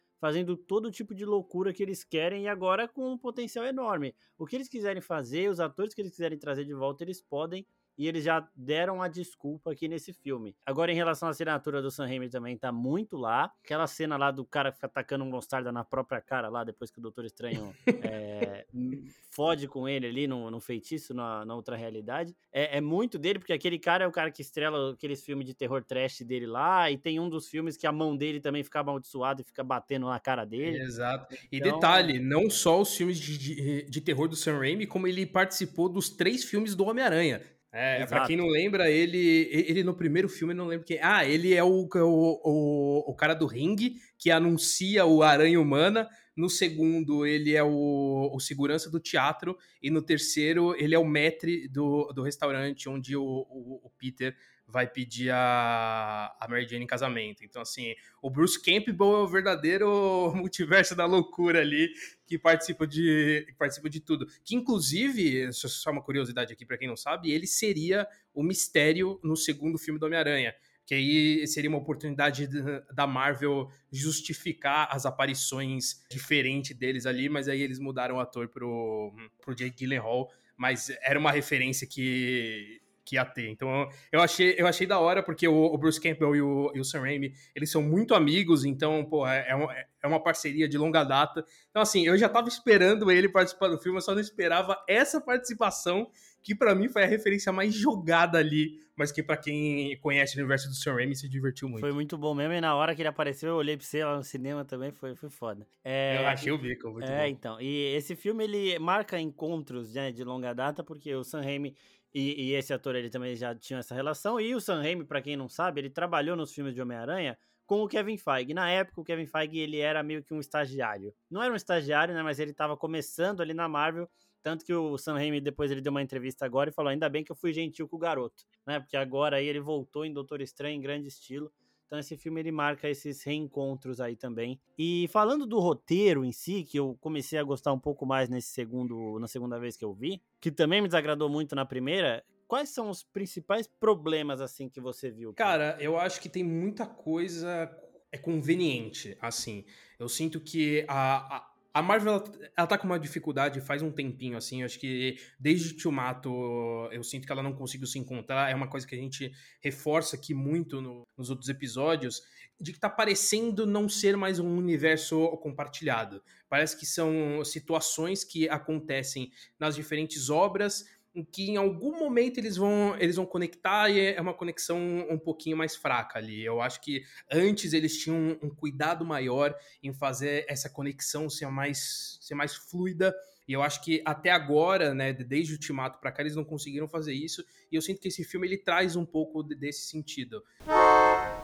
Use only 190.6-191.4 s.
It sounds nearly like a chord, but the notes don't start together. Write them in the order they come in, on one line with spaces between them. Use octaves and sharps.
D#4 A4 F#4 C5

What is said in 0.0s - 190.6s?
fazendo todo tipo de loucura que eles querem e agora com um potencial enorme. O que eles quiserem fazer, os atores que eles quiserem trazer de volta, eles podem e eles já deram a desculpa aqui nesse filme. Agora, em relação à assinatura do Sam Raimi também tá muito lá. Aquela cena lá do cara ficar atacando um mostarda na própria cara lá, depois que o Doutor Estranho é, fode com ele ali no, no feitiço, na, na outra realidade. É, é, muito dele, porque aquele cara é o cara que estrela aqueles filmes de terror trash dele lá, e tem um dos filmes que a mão dele também fica amaldiçoada e fica batendo na cara dele. Exato. E então... detalhe, não só os filmes de, de, de terror do Sam Raimi, como ele participou dos três filmes do Homem-Aranha. É, Exato. pra quem não lembra, ele, ele no primeiro filme, não lembro quem. Ah, ele é o, o, o, o cara do ringue que anuncia o Aranha Humana no segundo ele é o, o segurança do teatro, e no terceiro ele é o maître do, do restaurante onde o, o, o Peter vai pedir a, a Mary Jane em casamento. Então, assim, o Bruce Campbell é o verdadeiro multiverso da loucura ali, que participa de, que participa de tudo. Que, inclusive, só uma curiosidade aqui para quem não sabe, ele seria o mistério no segundo filme do Homem-Aranha. Que aí seria uma oportunidade da Marvel justificar as aparições diferentes deles ali, mas aí eles mudaram o ator pro, pro Jake Gyllenhaal, mas era uma referência que que ia ter. Então eu achei, eu achei da hora, porque o, o Bruce Campbell e o, e o Sam Raimi, eles são muito amigos, então, pô, é, é, uma, é uma parceria de longa data. Então, assim, eu já tava esperando ele participar do filme, eu só não esperava essa participação, que para mim foi a referência mais jogada ali, mas que para quem conhece o universo do Sam Raimi se divertiu muito. Foi muito bom mesmo, e na hora que ele apareceu, eu olhei pra você lá no cinema também, foi, foi foda. É, eu achei o bico, muito é, bom. então, e esse filme, ele marca encontros né, de longa data, porque o Sam Raimi e, e, esse ator ele também já tinha essa relação. E o Sam Raimi, para quem não sabe, ele trabalhou nos filmes de Homem-Aranha com o Kevin Feige. Na época, o Kevin Feige ele era meio que um estagiário. Não era um estagiário, né? Mas ele estava começando ali na Marvel. Tanto que o Sam Raimi depois ele deu uma entrevista agora e falou: ainda bem que eu fui gentil com o garoto, né? Porque agora aí ele voltou em Doutor Estranho em grande estilo. Então esse filme ele marca esses reencontros aí também. E falando do roteiro em si, que eu comecei a gostar um pouco mais nesse segundo, na segunda vez que eu vi, que também me desagradou muito na primeira, quais são os principais problemas assim que você viu? Cara, eu acho que tem muita coisa é conveniente, assim. Eu sinto que a, a a Marvel, ela, ela tá com uma dificuldade faz um tempinho, assim. Acho que desde Tiumato eu sinto que ela não conseguiu se encontrar. É uma coisa que a gente reforça aqui muito no, nos outros episódios, de que tá parecendo não ser mais um universo compartilhado. Parece que são situações que acontecem nas diferentes obras em que em algum momento eles vão, eles vão conectar e é uma conexão um pouquinho mais fraca ali. Eu acho que antes eles tinham um, cuidado maior em fazer essa conexão ser mais, ser mais fluida. E eu acho que até agora, né, desde o Ultimato para cá, eles não conseguiram fazer isso. E eu sinto que esse filme ele traz um pouco desse sentido,